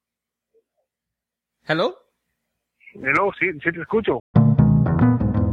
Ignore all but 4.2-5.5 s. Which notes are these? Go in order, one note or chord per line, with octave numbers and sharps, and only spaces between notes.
A#2 D3 A3
C#2 B2 D#3 G#3
F#1 E2 C#3
A#2 B3
B1 G#2
E2 G#2